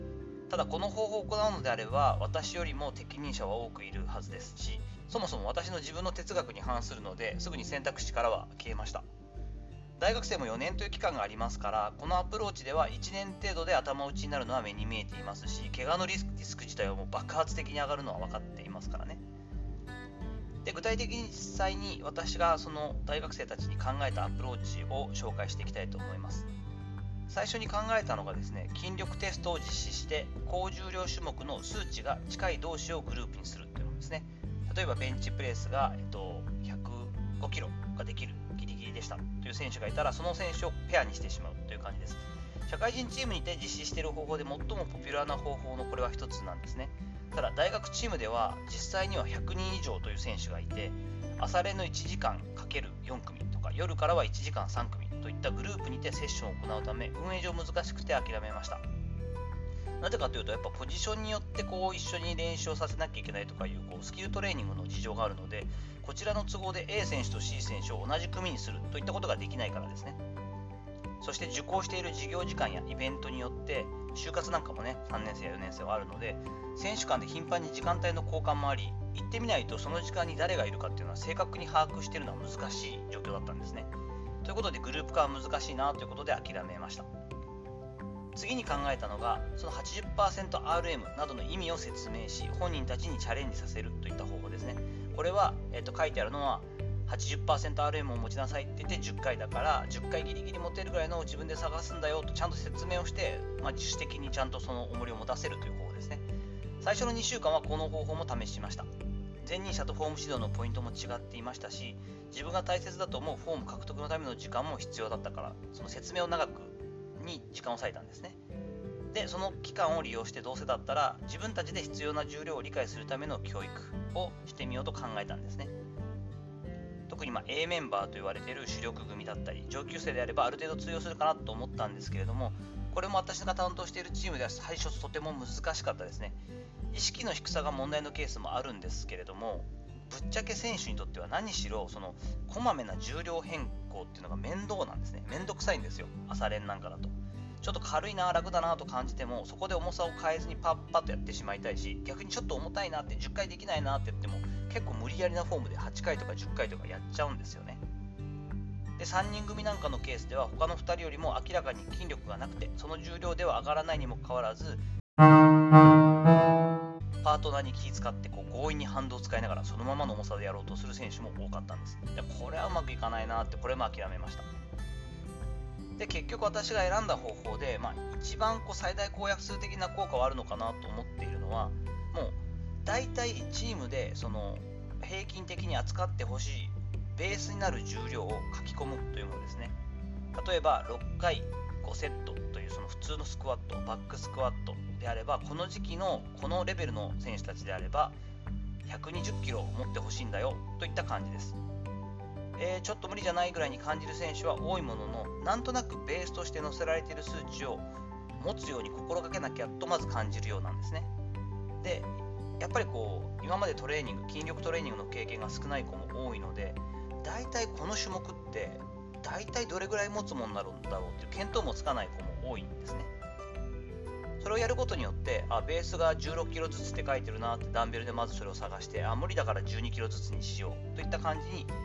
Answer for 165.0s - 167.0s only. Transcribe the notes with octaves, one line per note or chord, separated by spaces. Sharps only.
D#3
D#3
E3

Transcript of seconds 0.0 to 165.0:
ただこの方法を行うのであれば私よりも適任者は多くいるはずですしそもそも私の自分の哲学に反するのですぐに選択肢からは消えました。大学生も4年という期間がありますからこのアプローチでは1年程度で頭打ちになるのは目に見えていますし怪我のリス ク自体はもう爆発的に上がるのは分かっていますからね。で具体的に実際に私がその大学生たちに考えたアプローチを紹介していきたいと思います。最初に考えたのがですね筋力テストを実施して高重量種目の数値が近い同士をグループにするというのですね。例えばベンチプレスが、えっと、105キロができるギリギリでしたという選手がいたらその選手をペアにしてしまうという感じです。社会人チームにて実施している方法で最もポピュラーな方法のこれは一つなんですね。ただ大学チームでは実際には100人以上という選手がいて 朝練の1時間 ×4 組とか夜からは1時間3組といったグループにてセッションを行うため運営上難しくて諦めました。なぜかというとやっぱポジションによってこう一緒に練習をさせなきゃいけないとかいうこうスキルトレーニングの事情があるので こちらの都合で A 選手と C 選手を同じ組にするといったことができないからですね。そして受講している授業時間やイベントによって就活なんかもね3年生や4年生はあるので 選手間で頻繁に時間帯の交換もあり行ってみないとその時間に誰がいるかっていうのは正確に把握してるのは難しい状況だったんですね。ということでグループ化は難しいなということで諦めました。次に考えたのがその 80%RM などの意味を説明し本人たちにチャレンジさせるといった方法ですね。これは、えー、と書いてあるのは 80%RM を持ちなさいって言って10回だから10回ギリギリ持てるぐらいのを自分で探すんだよとちゃんと説明をして、まあ、自主的にちゃんとその重りを持たせるという方法ですね。最初の2週間はこの方法も試しました。前任者とフォーム指導のポイントも違っていましたし自分が大切だと思うフォーム獲得のための時間も必要だったからその説明を長くに時間を割いたんですね。でその期間を利用してどうせだったら自分たちで必要な重量を理解するための教育をしてみようと考えたんですね。特にま A メンバーと言われている主力組だったり上級生であればある程度通用するかなと思ったんですけれども これも私が担当しているチームでは最初とても難しかったですね。意識の低さが問題のケースもあるんですけれどもぶっちゃけ選手にとっては何しろそのこまめな重量変更っていうのが面倒なんですね。面倒くさいんですよ。朝練なんかだと。ちょっと軽いな楽だなと感じてもそこで重さを変えずにパッパッとやってしまいたいし逆にちょっと重たいなって10回できないなって言っても 結構無理やりなフォームで8回とか10回とかやっちゃうんですよね。で3人組なんかのケースでは他の2人よりも明らかに筋力がなくてその重量では上がらないにもかかわらず